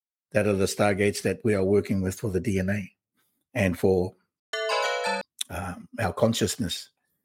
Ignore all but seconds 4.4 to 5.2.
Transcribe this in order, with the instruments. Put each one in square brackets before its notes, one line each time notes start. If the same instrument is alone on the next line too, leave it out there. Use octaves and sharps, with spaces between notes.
[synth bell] A4 E5 F#6
B4 C#5 D#5 G#5 B5 C6
B4 C#5 F5 E6 F#6
G3 C#5 A5 A6